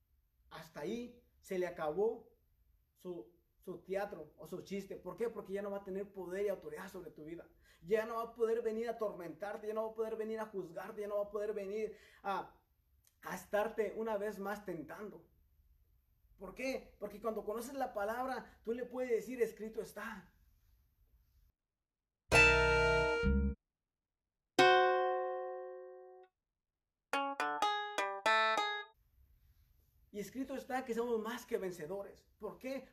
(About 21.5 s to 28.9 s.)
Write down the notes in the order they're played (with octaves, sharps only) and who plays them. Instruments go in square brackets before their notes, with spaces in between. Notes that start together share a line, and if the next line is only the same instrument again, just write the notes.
[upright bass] B1 D#3 [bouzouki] D#4 E5 A5 [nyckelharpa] A#4
[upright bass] C#2 G3
[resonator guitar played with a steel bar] F#4 C5
[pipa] C#4
D3
G#4
G3
A3
G#4